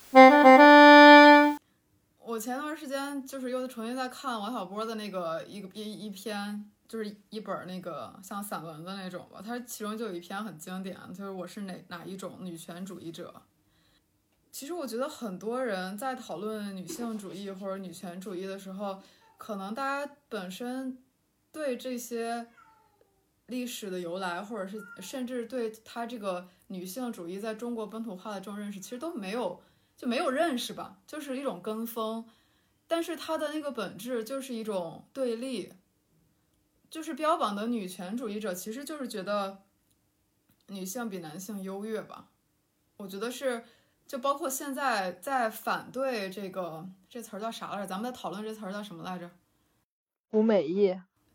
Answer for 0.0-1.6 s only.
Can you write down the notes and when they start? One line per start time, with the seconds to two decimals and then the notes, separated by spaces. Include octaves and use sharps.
0.16 C4
0.30 D4
0.44 C4
0.58 D4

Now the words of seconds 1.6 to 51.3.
我前段时间就是又重新在看王小波的那个一个一一篇，就是一本那个像散文的那种吧，它其中就有一篇很经典，就是我是哪哪一种女权主义者。其实我觉得很多人在讨论女性主义或者女权主义的时候，可能大家本身对这些历史的由来，或者是甚至对他这个女性主义在中国本土化的这种认识，其实都没有就没有认识吧，就是一种跟风。但是它的那个本质就是一种对立，就是标榜的女权主义者，其实就是觉得女性比男性优越吧。我觉得是。就包括现在在反对这个这词儿叫啥来着？咱们在讨论这词儿叫什么来着？服美役。